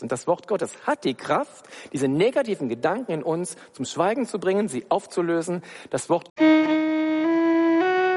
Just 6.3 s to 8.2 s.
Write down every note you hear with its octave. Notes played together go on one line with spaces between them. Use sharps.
D#4
D#4
E4
F#4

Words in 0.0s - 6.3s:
Und das Wort Gottes hat die Kraft, diese negativen Gedanken in uns zum Schweigen zu bringen, sie aufzulösen. Das Wort